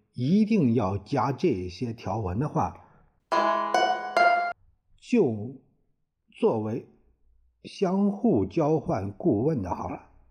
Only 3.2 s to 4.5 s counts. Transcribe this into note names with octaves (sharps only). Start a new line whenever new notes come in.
E3 G#3
F#5
F5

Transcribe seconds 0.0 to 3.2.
一定要加这些条文的话，